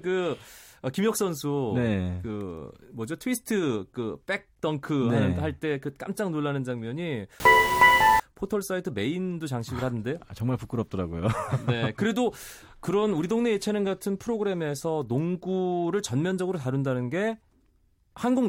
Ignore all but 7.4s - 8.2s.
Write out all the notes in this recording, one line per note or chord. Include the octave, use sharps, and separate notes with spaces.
F#4 A4 C5 B5
B5
A5